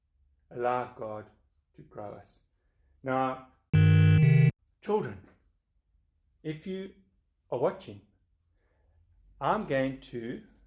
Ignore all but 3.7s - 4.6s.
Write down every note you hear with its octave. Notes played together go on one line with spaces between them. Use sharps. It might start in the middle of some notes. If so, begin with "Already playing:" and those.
G2 D#3
C3 D#3